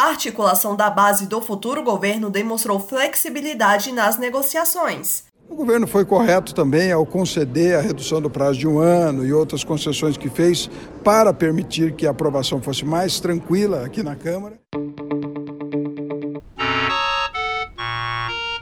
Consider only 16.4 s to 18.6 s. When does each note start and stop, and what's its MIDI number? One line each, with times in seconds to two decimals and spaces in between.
16.58 16.88 42
16.58 16.88 47
16.58 16.88 60
16.58 16.88 61
16.58 16.88 69
16.58 16.88 82
16.89 17.26 73
16.89 17.26 81
16.89 17.26 82
16.89 17.26 85
16.89 17.26 87
16.89 17.26 88
17.34 17.63 69
17.34 17.63 78
17.78 18.27 46
17.78 18.27 85
18.28 18.56 70
18.28 18.56 82